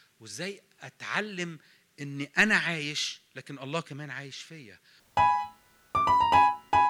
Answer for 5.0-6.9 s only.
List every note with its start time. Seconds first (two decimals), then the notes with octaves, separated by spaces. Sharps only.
5.17 G#5 B5
5.95 D6
6.07 B5
6.20 A#5
6.32 G#5 B5
6.73 G#5 B5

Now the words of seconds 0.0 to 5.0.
وإزاي أتعلم ان أنا عايش لكن الله كمان عايش فيا